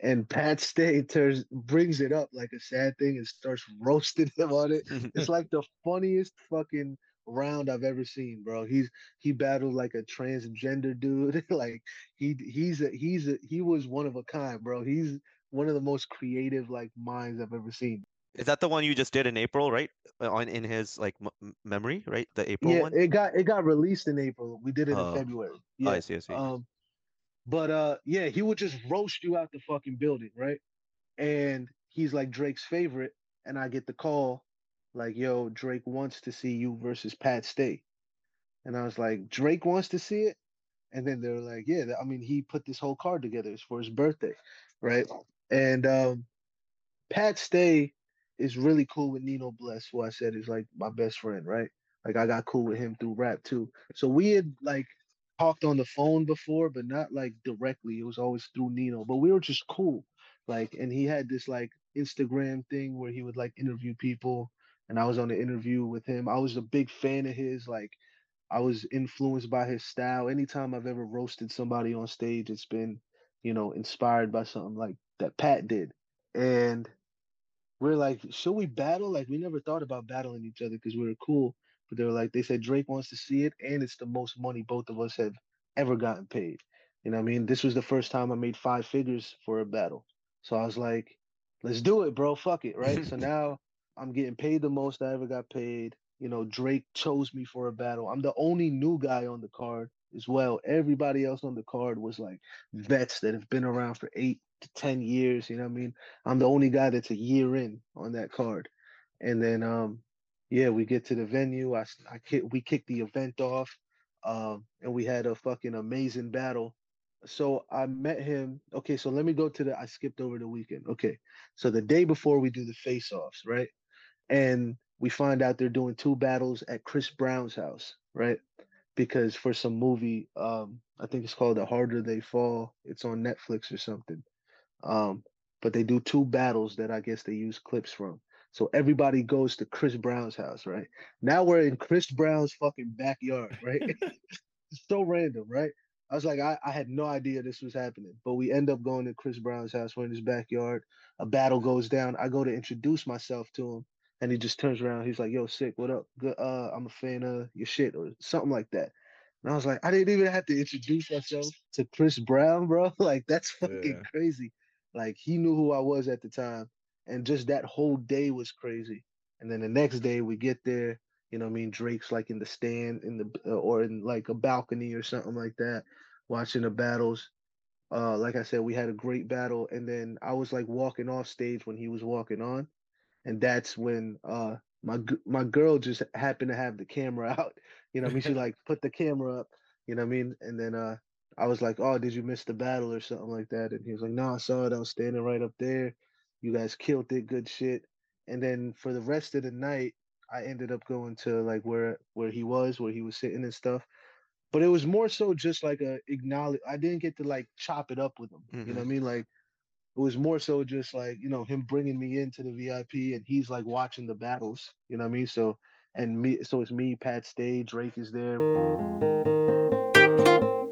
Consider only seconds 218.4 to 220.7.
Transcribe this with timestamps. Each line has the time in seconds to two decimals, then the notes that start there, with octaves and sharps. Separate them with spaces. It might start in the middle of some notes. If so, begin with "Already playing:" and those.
Already playing: D#3
218.55 F2
218.79 G#3
219.01 D#3
219.25 D#3
219.48 C4
219.72 C4
219.95 D#3 G4
220.19 C4
220.26 F4
220.42 C4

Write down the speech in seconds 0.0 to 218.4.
And Pat Stay turns brings it up like a sad thing and starts roasting him on it. It's like the funniest fucking round I've ever seen, bro. He's he battled like a transgender dude. like he he's a he's a he was one of a kind, bro. He's one of the most creative like minds I've ever seen. is that the one you just did in April right Uh, on in his like m- memory right the April yeah, one it got it got released in April. We did it Oh. in February. Oh, Yeah. I see I see Um, but uh, yeah, he would just roast you out the fucking building, right? And he's like Drake's favorite, and I get the call, like, "Yo, Drake wants to see you versus Pat Stay," and I was like, "Drake wants to see it," and then they were like, "Yeah, I mean, he put this whole card together. It's for his birthday, right?" And um, Pat Stay is really cool with Nino Bless, who I said is like my best friend, right? Like I got cool with him through rap too. So we had like talked on the phone before, but not like directly. It was always through Nino. But we were just cool. Like, and he had this like Instagram thing where he would like interview people, and I was on the interview with him. I was a big fan of his. Like, I was influenced by his style. Anytime I've ever roasted somebody on stage, it's been, you know, inspired by something like that Pat did. And we're like, should we battle? Like, we never thought about battling each other because we were cool. But they were like, they said Drake wants to see it, and it's the most money both of us have ever gotten paid. You know what I mean? This was the first time I made five figures for a battle. So I was like, let's do it, bro. Fuck it. Right. so now I'm getting paid the most I ever got paid. You know, Drake chose me for a battle. I'm the only new guy on the card as well. Everybody else on the card was like vets that have been around for eight to 10 years. You know what I mean? I'm the only guy that's a year in on that card. And then, um, yeah, we get to the venue. I, I we kicked the event off, um, and we had a fucking amazing battle. So I met him. Okay, so let me go to the. I skipped over the weekend. Okay, so the day before we do the face-offs, right? And we find out they're doing two battles at Chris Brown's house, right? Because for some movie, um, I think it's called The Harder They Fall. It's on Netflix or something. Um, but they do two battles that I guess they use clips from. So everybody goes to Chris Brown's house, right? Now we're in Chris Brown's fucking backyard, right? it's so random, right? I was like, I, I had no idea this was happening, but we end up going to Chris Brown's house. We're in his backyard. A battle goes down. I go to introduce myself to him, and he just turns around. He's like, "Yo, Sikh, what up? Good. Uh, I'm a fan of your shit or something like that." And I was like, I didn't even have to introduce myself to Chris Brown, bro. Like that's fucking Yeah. crazy. Like he knew who I was at the time. and just that whole day was crazy. And then the next day we get there, you know, what I mean, Drake's like in the stand in the uh, or in like a balcony or something like that, watching the battles. Uh, like I said, we had a great battle, and then I was like walking off stage when he was walking on, and that's when uh my my girl just happened to have the camera out. You know, I mean, she like put the camera up. You know, what I mean, and then uh I was like, "Oh, did you miss the battle or something like that?" And he was like, "No, I saw it. I was standing right up there. You guys killed it. Good shit." And then for the rest of the night, I ended up going to like where where he was, where he was sitting and stuff. But it was more so just like a acknowledge. I didn't get to like chop it up with him. Mm-hmm. You know what I mean? Like it was more so just like you know him bringing me into the VIP, and he's like watching the battles. You know what I mean? So and me, so it's me, Pat Stay, Drake is there.